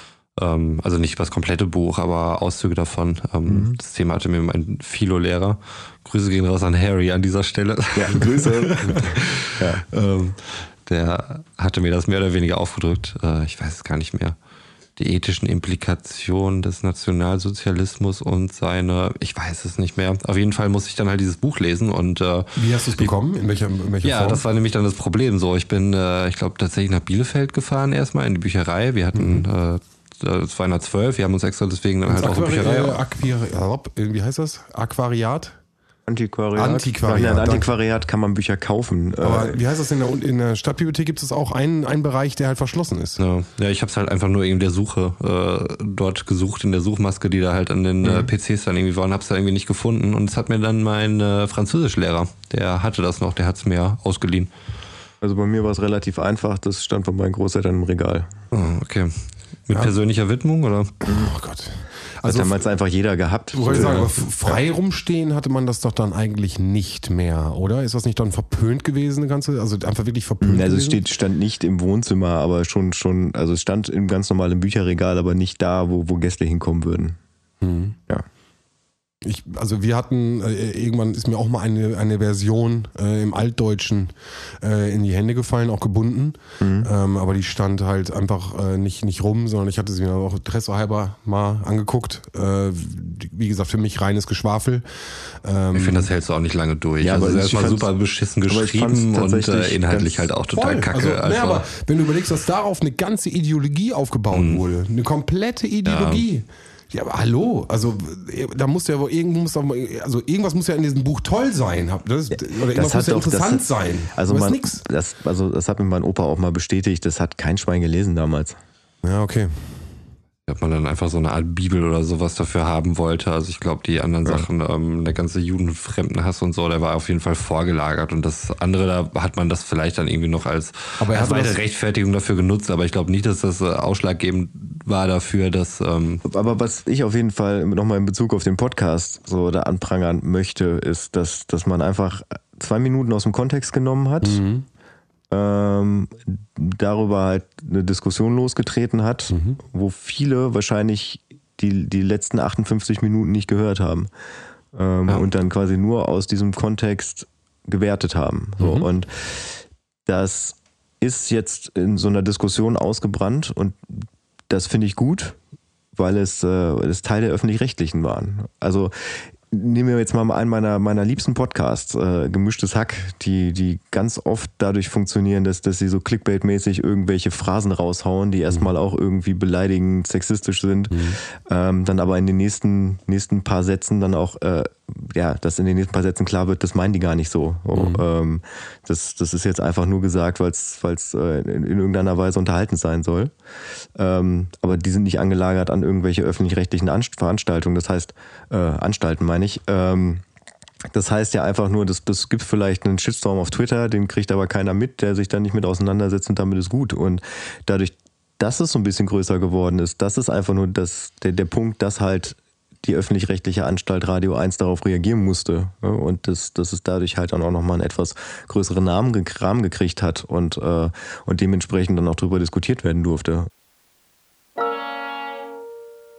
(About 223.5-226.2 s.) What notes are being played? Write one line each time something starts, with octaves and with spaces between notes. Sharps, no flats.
A#3 C#4 A#4 D5 F5 E6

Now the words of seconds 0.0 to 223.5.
Ähm, also nicht das komplette Buch, aber Auszüge davon. Ähm, Das Thema hatte mir mein Philo-Lehrer. Grüße gehen raus an Harry an dieser Stelle. Ja, Grüße. ähm, der hatte mir das mehr oder weniger aufgedrückt. Äh, ich weiß es gar nicht mehr. Die ethischen Implikationen des Nationalsozialismus und seine, ich weiß es nicht mehr. Auf jeden Fall muss ich dann halt dieses Buch lesen und äh, Wie hast du es bekommen? In welcher, in welcher ja, Form? das war nämlich dann das Problem. So, ich bin, äh, ich glaube, tatsächlich nach Bielefeld gefahren erstmal in die Bücherei. Wir hatten, äh, es war in der 12, wir haben uns extra deswegen dann halt auch eine Bücherei. äh, Aquari äh, wie heißt das? Aquariat? Antiquariat. Antiquariat, Ja, in. Antiquariat kann man Bücher kaufen. Aber Äh, wie heißt das in der, in der Stadtbibliothek? Gibt es auch einen, einen Bereich, der halt verschlossen ist? Ja, ja ich habe es halt einfach nur in der Suche äh, dort gesucht, in der Suchmaske, die da halt an den äh, PCs dann irgendwie waren, habe es da irgendwie nicht gefunden. Und es hat mir dann mein äh, Französischlehrer, der hatte das noch, der hat es mir ausgeliehen. also bei mir war es relativ einfach. Das stand von meinen Großeltern im Regal. Oh, okay. Mit persönlicher Widmung oder? Oh Gott. Also Also, damals einfach jeder gehabt. ich wollte sagen, aber frei rumstehen hatte man das doch dann eigentlich nicht mehr, oder? Ist das nicht dann verpönt gewesen, eine ganze? Also einfach wirklich verpönt Also es steht, stand nicht im Wohnzimmer, aber schon, schon, also es stand im ganz normalen Bücherregal, aber nicht da, wo, wo Gäste hinkommen würden. Ja. Ich, also wir hatten, äh, irgendwann ist mir auch mal eine, eine Version äh, im Altdeutschen äh, in die Hände gefallen, auch gebunden. Ähm, aber die stand halt einfach äh, nicht, nicht rum, sondern ich hatte sie mir auch Interesse halber mal angeguckt. Äh, wie gesagt, für mich reines Geschwafel. Ähm, Ich finde, das hältst du auch nicht lange durch. Ja, also aber es ist erstmal super beschissen geschrieben und äh, inhaltlich halt auch total Voll. kacke. Also, nee, aber wenn du überlegst, dass darauf eine ganze Ideologie aufgebaut Mhm. wurde, eine komplette Ideologie. Ja. Aber hallo, also da muss ja wohl irgendwo muss doch also irgendwas muss ja in diesem Buch toll sein, das, oder irgendwas muss ja interessant das, sein. Also man, nix. das, also das hat mir mein Opa auch mal bestätigt. Das hat kein Schwein gelesen damals. Ja, okay. Ob man dann einfach so eine Art Bibel oder sowas dafür haben wollte. Also ich glaube, die anderen Sachen, ähm, der ganze Judenfremdenhass und so, der war auf jeden Fall vorgelagert. Und das andere, da hat man das vielleicht dann irgendwie noch als, Aber er als weitere Rechtfertigung dafür genutzt. Aber ich glaube nicht, dass das äh, ausschlaggebend war dafür, dass ähm, Aber was ich auf jeden Fall nochmal in Bezug auf den Podcast so da anprangern möchte, ist, dass, dass man einfach zwei Minuten aus dem Kontext genommen hat, ähm, darüber halt eine Diskussion losgetreten hat, wo viele wahrscheinlich die, die letzten 58 Minuten nicht gehört haben. Ähm, Und dann quasi nur aus diesem Kontext gewertet haben. So. Und das ist jetzt in so einer Diskussion ausgebrannt und das finde ich gut, weil es, äh, es Teil der öffentlich-rechtlichen waren. Also nehmen wir jetzt mal einen meiner, meiner liebsten Podcasts, äh, Gemischtes Hack, die, die ganz oft dadurch funktionieren, dass, dass sie so clickbait-mäßig irgendwelche Phrasen raushauen, die erstmal auch irgendwie beleidigend, sexistisch sind, ähm, dann aber in den nächsten, nächsten paar Sätzen dann auch, äh, ja, dass in den nächsten paar Sätzen klar wird, das meinen die gar nicht so. so ähm, das, das ist jetzt einfach nur gesagt, weil es äh, in, in irgendeiner Weise unterhaltend sein soll. Ähm, aber die sind nicht angelagert an irgendwelche öffentlich-rechtlichen Anst Veranstaltungen, das heißt, äh, Anstalten meine ich. Ähm, das heißt ja einfach nur, das, das gibt vielleicht einen Shitstorm auf Twitter, den kriegt aber keiner mit, der sich dann nicht mit auseinandersetzt und damit ist gut. Und dadurch, dass es so ein bisschen größer geworden ist, das ist einfach nur das, der, der Punkt, dass halt die öffentlich-rechtliche Anstalt Radio 1 darauf reagieren musste. Ja, Und das, dass es dadurch halt dann auch nochmal einen etwas größeren Rahmen gekriegt hat und, äh, und dementsprechend dann auch darüber diskutiert werden durfte.